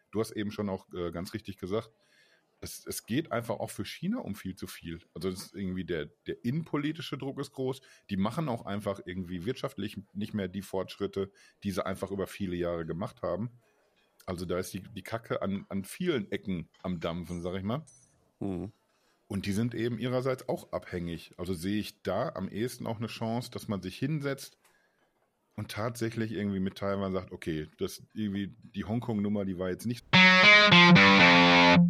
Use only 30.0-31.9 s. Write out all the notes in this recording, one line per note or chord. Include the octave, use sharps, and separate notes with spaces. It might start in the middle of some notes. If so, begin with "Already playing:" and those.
F#3
G#3
F3
G2
F2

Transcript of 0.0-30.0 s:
Du hast eben schon auch äh, ganz richtig gesagt, es, es geht einfach auch für China um viel zu viel. Also das ist irgendwie der, der innenpolitische Druck ist groß. Die machen auch einfach irgendwie wirtschaftlich nicht mehr die Fortschritte, die sie einfach über viele Jahre gemacht haben. Also da ist die, die Kacke an, an vielen Ecken am Dampfen, sag ich mal. Mhm. Und die sind eben ihrerseits auch abhängig. Also sehe ich da am ehesten auch eine Chance, dass man sich hinsetzt und tatsächlich irgendwie mit Taiwan sagt, okay, das irgendwie die Hongkong-Nummer, die war jetzt nicht